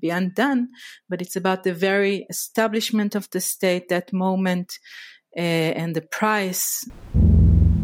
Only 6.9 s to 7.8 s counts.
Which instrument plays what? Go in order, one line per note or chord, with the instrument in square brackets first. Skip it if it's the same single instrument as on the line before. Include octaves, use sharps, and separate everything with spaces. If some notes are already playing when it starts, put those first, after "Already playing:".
[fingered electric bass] A#1 E2 G#2